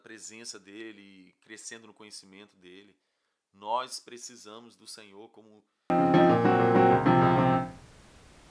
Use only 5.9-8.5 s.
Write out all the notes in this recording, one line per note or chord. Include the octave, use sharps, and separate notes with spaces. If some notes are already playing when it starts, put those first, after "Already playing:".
Already playing: F3 C4 D#4
C#3
F3 C4 D#4
A#2
F#3 C4 F#4
A#2
F#3 C4 F#4
C#2
C3 F3 C4
C#2
C3 F3 C4